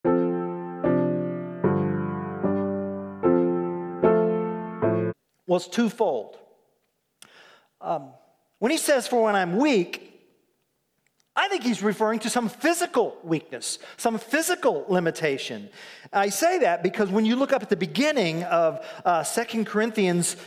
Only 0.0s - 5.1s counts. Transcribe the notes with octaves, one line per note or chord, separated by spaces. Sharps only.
F3 C4 F4 A4
C3 F3 D4
G2 D3 F3
G2 G3 D4
F3 C4 F4 A4
F3 A3 F4 A4
A2 F3 A3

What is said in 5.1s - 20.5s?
was twofold. Um, when he says, For when I'm weak, I think he's referring to some physical weakness, some physical limitation. I say that because when you look up at the beginning of uh, 2 Corinthians